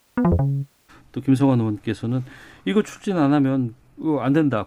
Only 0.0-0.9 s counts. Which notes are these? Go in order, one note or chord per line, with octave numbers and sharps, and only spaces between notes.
B3
F3
F2
C#3